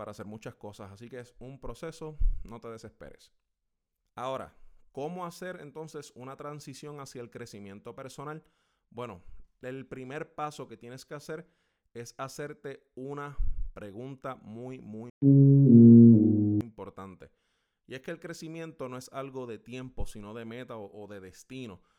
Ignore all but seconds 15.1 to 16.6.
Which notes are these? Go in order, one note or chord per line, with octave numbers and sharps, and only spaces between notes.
C#3
A#2
G#2